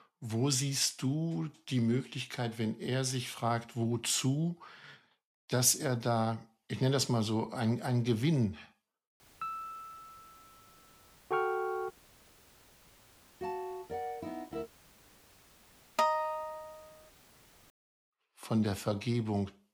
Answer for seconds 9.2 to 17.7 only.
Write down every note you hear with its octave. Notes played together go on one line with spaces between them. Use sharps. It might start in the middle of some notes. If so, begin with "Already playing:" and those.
E6
F#4 A4 G5 C#6 F6
F#4 F5 A5
A#4 D5 F5 F#5
B3 D#4 E4
D2 E4 A#4 E5
D#5 A#5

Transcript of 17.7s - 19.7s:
von der Vergebung